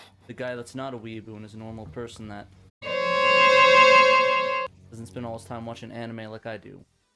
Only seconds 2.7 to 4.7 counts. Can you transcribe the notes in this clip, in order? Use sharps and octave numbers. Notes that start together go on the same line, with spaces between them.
C5 C#5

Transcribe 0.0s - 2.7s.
the guy that's not a weeaboo and is a normal person that